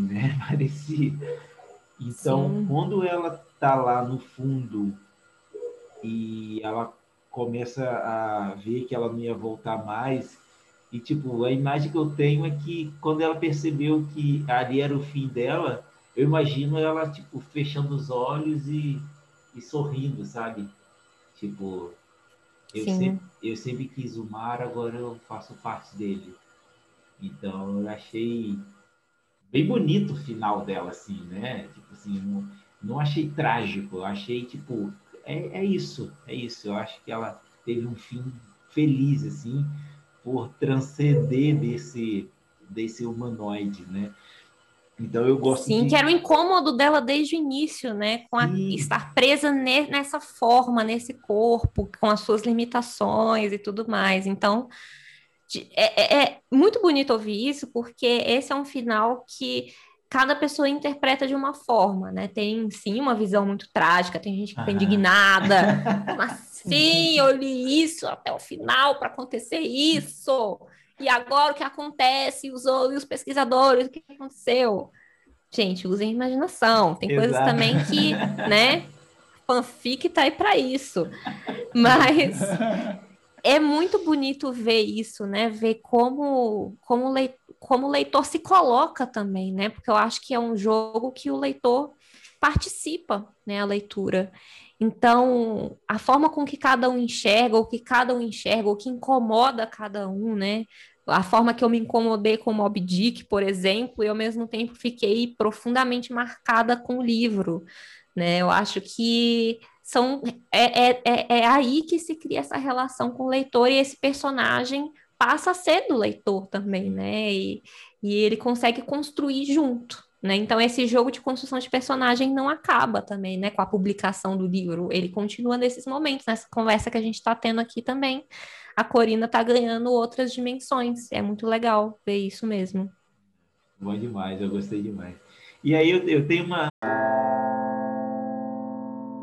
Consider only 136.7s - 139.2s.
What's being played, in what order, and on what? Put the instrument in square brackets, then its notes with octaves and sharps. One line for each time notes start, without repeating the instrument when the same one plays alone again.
[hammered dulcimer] A2 C3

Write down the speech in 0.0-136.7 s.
né? Parecia. Então, Sim. quando ela tá lá no fundo e ela começa a ver que ela não ia voltar mais, e tipo, a imagem que eu tenho é que quando ela percebeu que ali era o fim dela, eu imagino ela tipo fechando os olhos e, e sorrindo, sabe? Tipo, eu sempre, eu sempre quis o mar, agora eu faço parte dele. Então eu achei bem bonito o final dela, assim, né? Tipo assim, não, não achei trágico, eu achei tipo, é, é isso, é isso. Eu acho que ela teve um fim feliz, assim, por transcender desse, desse humanoide, né? Então eu gosto Sim, de... que era o incômodo dela desde o início, né? Com a, estar presa ne, nessa forma, nesse corpo, com as suas limitações e tudo mais. Então, é, é, é muito bonito ouvir isso, porque esse é um final que cada pessoa interpreta de uma forma, né? Tem sim uma visão muito trágica, tem gente que fica indignada. Como assim? Eu li isso até o final para acontecer isso. E agora o que acontece? Os, os pesquisadores, o que aconteceu? Gente, usem imaginação. Tem Exato. coisas também que, né? Fanfic tá aí para isso. Mas é muito bonito ver isso, né? Ver como, como, leitor, como o leitor se coloca também, né? Porque eu acho que é um jogo que o leitor participa, né? A leitura. Então, a forma com que cada um enxerga, ou que cada um enxerga, ou que incomoda cada um, né? A forma que eu me incomodei com Mob Dick, por exemplo, e ao mesmo tempo fiquei profundamente marcada com o livro, né? Eu acho que são é, é, é, é aí que se cria essa relação com o leitor e esse personagem passa a ser do leitor também, né? E, e ele consegue construir junto. Né? Então, esse jogo de construção de personagem não acaba também, né? Com a publicação do livro. Ele continua nesses momentos, nessa conversa que a gente está tendo aqui também. A Corina está ganhando outras dimensões. É muito legal ver isso mesmo. Bom demais, eu gostei demais. E aí eu, eu tenho uma,